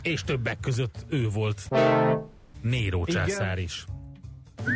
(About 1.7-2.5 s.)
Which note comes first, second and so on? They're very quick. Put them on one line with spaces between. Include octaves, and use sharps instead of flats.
C3 A3 D#3